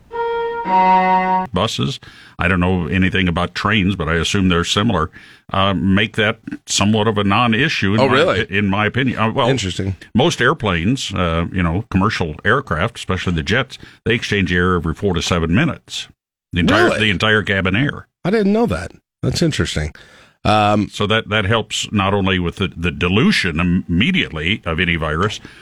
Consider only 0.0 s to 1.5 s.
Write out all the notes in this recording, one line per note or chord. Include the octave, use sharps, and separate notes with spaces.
A#4
F#3 A#5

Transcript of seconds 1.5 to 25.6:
buses. I don't know anything about trains, but I assume they're similar. Uh, make that somewhat of a non-issue. In oh, my, really? In my opinion, uh, well, interesting. Most airplanes, uh, you know, commercial aircraft, especially the jets, they exchange air every four to seven minutes. The entire Really? the entire cabin air. I didn't know that. That's interesting. Um, So that, that helps not only with the, the dilution immediately of any virus,